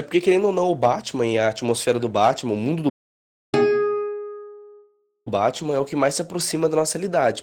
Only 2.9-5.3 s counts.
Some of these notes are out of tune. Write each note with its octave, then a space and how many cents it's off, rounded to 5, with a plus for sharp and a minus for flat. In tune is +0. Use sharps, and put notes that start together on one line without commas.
G#4 -5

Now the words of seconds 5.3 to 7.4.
Batman é o que mais se aproxima da nossa realidade.